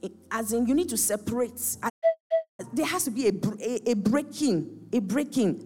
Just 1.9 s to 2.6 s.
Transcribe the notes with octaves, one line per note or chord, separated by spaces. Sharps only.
E5
E5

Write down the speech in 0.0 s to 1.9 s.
as in you need to separate.